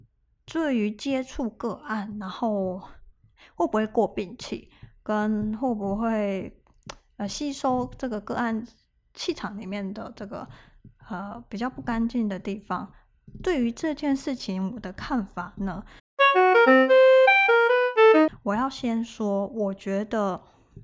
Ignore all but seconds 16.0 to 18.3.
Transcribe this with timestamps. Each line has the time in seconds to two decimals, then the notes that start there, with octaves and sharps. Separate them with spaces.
16.20 C#5
16.35 F#4
16.54 A#4
16.66 C4
16.89 C5
17.27 G5
17.48 A#4
17.69 B4
17.97 A4
18.14 D#4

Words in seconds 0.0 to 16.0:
对于接触个案，然后会不会过病气，跟会不会呃吸收这个个案气场里面的这个呃比较不干净的地方。对于这件事情，我的看法呢，